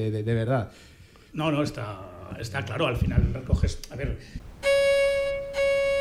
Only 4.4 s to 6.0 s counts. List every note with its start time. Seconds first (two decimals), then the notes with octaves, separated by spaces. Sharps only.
4.63 C#5
5.54 C#5